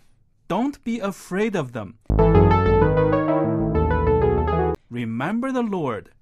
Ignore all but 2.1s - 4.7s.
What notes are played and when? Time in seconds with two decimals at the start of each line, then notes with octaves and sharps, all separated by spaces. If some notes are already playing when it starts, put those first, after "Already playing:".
Already playing: G#1
2.19 E3 A4
2.35 F#2 G#4
2.50 F#2 A4
2.66 G#1 A4
2.82 D#3 B4
2.97 D#3 B4
3.12 D#3 C#5
3.28 D#3 E4
3.44 A2
3.60 A1
3.75 D#2 A4
3.90 D#2 B4
4.07 B1 A4
4.22 B2 G#4
4.38 D#2 A4
4.47 G#4
4.53 E3
4.59 F#4